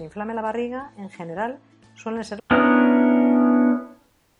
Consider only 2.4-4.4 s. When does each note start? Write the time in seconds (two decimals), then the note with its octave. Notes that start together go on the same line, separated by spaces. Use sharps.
2.51 B3 C#4 D4 E4 A#4